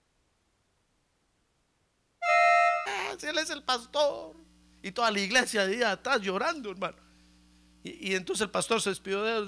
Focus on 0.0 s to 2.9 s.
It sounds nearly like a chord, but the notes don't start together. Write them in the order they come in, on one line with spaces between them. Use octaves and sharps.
F5 E6 D#5